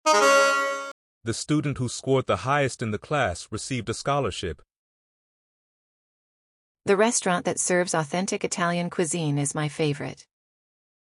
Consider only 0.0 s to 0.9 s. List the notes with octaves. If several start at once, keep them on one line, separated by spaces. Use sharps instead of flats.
D#4
G#3
C#4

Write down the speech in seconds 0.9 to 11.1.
The student who scored the highest in the class received a scholarship. The restaurant that serves authentic Italian cuisine is my favorite.